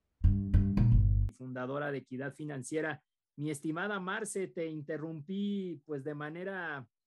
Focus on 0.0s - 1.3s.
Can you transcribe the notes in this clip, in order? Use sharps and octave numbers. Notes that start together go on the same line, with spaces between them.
G2
G2
A#2
G1